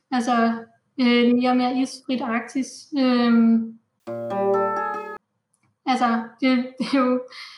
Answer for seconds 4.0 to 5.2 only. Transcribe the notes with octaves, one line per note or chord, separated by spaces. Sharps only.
A#2
G3
A4
G#4
G#4